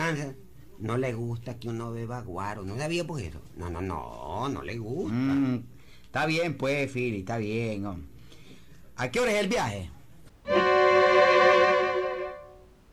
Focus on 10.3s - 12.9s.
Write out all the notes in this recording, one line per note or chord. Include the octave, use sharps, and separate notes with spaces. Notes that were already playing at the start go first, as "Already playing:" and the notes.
F#4 C5 D5